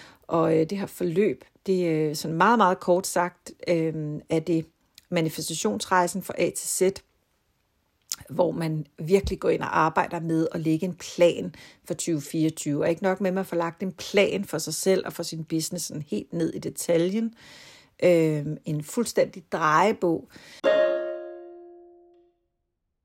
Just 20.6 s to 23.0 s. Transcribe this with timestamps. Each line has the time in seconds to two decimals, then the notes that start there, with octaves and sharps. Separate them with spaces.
20.64 F4 C#5 D#5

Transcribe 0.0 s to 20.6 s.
Og øh, det her forløb, det er øh, sådan meget, meget kort sagt, øh, er det manifestationsrejsen fra A til Z, hvor man virkelig går ind og arbejder med at lægge en plan for 2024. Og ikke nok med, at man får lagt en plan for sig selv og for sin business sådan helt ned i detaljen. Øh, en fuldstændig drejebog.